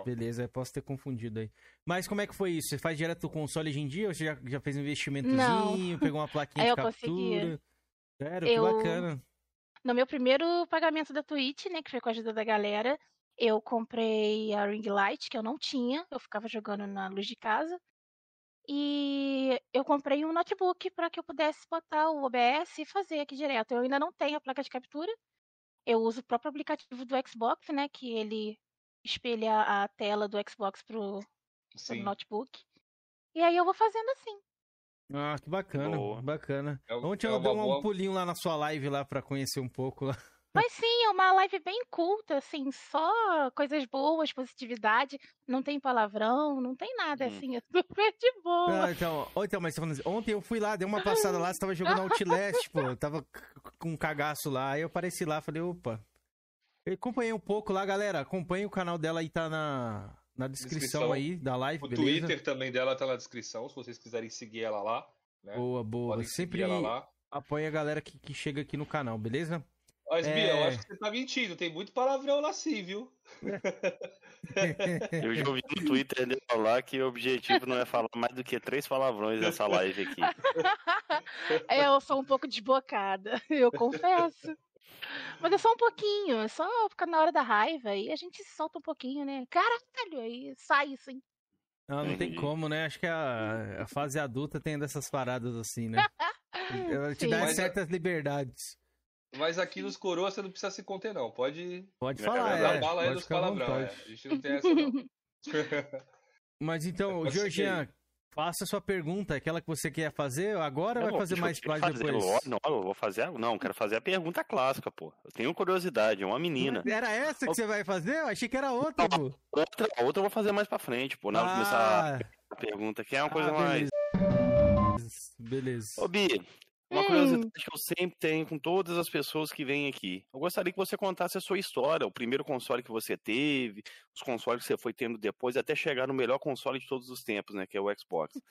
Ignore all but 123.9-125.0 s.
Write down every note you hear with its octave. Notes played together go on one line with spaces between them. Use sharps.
D5
F#3 G3
B2 F3 B3 D5
C#2 G2
G#2 C6